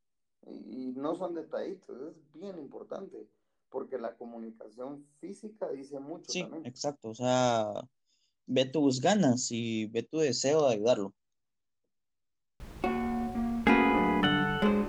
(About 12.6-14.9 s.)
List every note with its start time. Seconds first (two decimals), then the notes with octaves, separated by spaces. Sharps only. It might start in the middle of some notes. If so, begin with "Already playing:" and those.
12.84 A#3 F#4 C#5
13.35 A#3
13.67 A3 A#3 C#4 F#4 G#4 A4 B4 C5
13.95 F#3 D4
14.23 G2 D3 A4 F#5
14.62 G#3 D4 F#4 C5 C#5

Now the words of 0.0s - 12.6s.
Y, no son detallitos, es bien importante, porque la comunicación física dice mucho. Sí, exacto, o sea, ve tus ganas y ve tu deseo de ayudarlo.